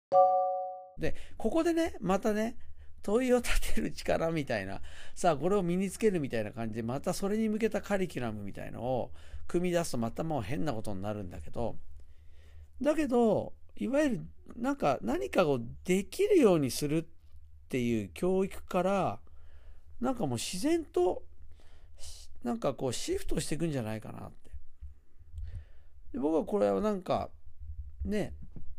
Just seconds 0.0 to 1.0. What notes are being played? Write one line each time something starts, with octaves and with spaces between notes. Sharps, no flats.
C#5 F#5 D6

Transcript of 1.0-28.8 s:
で、ここでね、またね、問いを立てる力みたいな、さあ、これを身につけるみたいな感じで、またそれに向けたカリキュラムみたいのを組み出すとまたもう変なことになるんだけど、だけど、いわゆるなんか何かをできるようにするっていう教育から、なんかもう自然と、なんかこうシフトしていくんじゃないかなって。で僕はこれはなんか、ね、